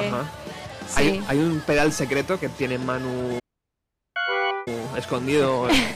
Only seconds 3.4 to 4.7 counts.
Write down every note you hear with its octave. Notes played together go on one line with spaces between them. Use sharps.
F5 C#6 F#6
G4 B4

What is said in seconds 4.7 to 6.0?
escondido